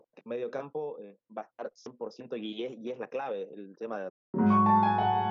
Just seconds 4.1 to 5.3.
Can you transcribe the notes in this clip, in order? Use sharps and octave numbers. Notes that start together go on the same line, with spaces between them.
G#2 F#3
C#6
A5
G#5
F#5